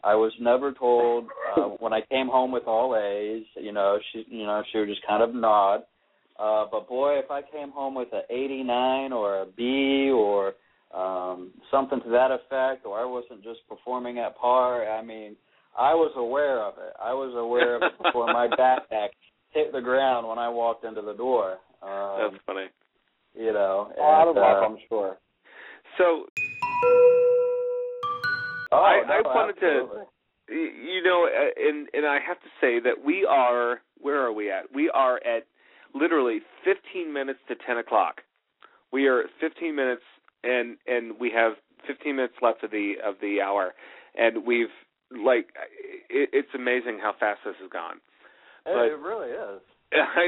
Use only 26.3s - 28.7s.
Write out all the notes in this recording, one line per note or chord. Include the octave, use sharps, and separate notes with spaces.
D#7
B5
B4
D6
F#6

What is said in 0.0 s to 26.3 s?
I was never told uh, when I came home with all A's. You know, she you know she would just kind of nod. Uh, but boy, if I came home with an 89 or a B or um, something to that effect, or I wasn't just performing at par, I mean, I was aware of it. I was aware of it before my backpack hit the ground when I walked into the door. Um, That's funny. you know, Out of luck, uh, I'm sure. So